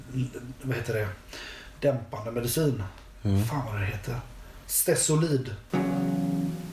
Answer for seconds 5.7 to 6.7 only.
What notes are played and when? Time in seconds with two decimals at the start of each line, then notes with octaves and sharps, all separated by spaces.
5.74 E2 C#3 F#3